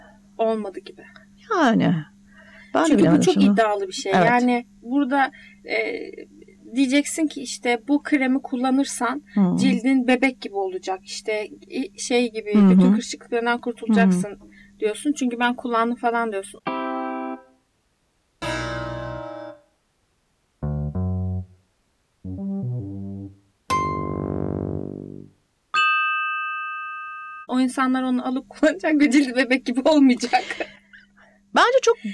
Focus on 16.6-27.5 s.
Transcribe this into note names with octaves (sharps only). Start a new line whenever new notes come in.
C4 E4 G4
B1 A#2 D#4 E4
D2
F#2
F#2
G3
B2
G2
G1 E2 G2 D#3 C6
D#6 G6 E7 F#7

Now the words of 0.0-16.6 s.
olmadı gibi. Yani ben Çünkü bu çok şunu. iddialı bir şey. Evet. Yani burada e, diyeceksin ki işte bu kremi kullanırsan Hı-hı. cildin bebek gibi olacak. İşte şey gibi Hı-hı. bütün kırışıklıklarından kurtulacaksın Hı-hı. diyorsun. Çünkü ben kullandım falan diyorsun.